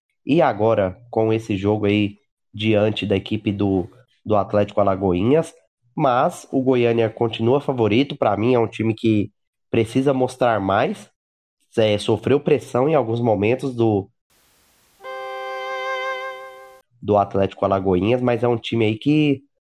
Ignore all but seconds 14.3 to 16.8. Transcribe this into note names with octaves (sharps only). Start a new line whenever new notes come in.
G4 C5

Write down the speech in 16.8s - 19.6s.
do Atlético Alagoinhas, mas é um time aí que